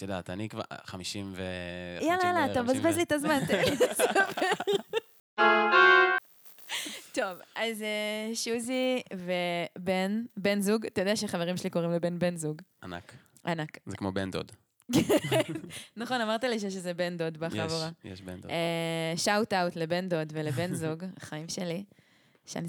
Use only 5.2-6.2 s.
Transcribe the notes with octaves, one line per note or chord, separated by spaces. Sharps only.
G#3 A3 F4 G#4
F4 F#4 C5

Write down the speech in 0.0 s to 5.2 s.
יודעת, אני כבר 50 ו... יאללה, 50 יאללה, אתה 50 מבזבז לי את הזמן, תן לי לספר.